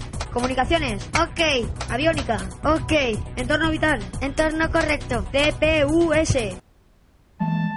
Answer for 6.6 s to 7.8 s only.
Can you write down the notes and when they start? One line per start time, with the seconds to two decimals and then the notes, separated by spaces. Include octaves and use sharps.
7.40 E3 G#3 A#3 A5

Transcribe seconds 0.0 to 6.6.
Comunicaciones. Ok. Aviónica. Ok. Entorno vital. Entorno correcto. TPUS.